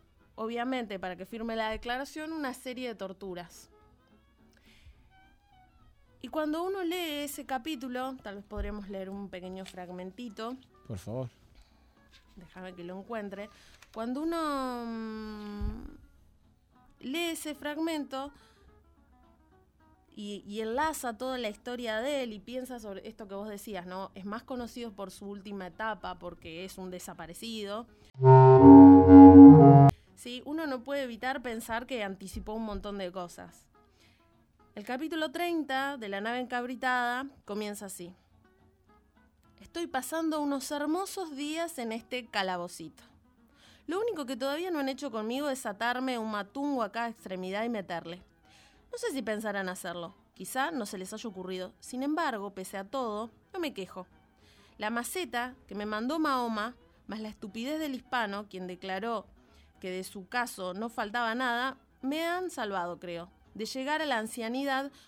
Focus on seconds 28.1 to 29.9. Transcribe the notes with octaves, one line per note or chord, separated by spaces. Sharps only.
C3
F#2
F#2
F#2
D#3
C#3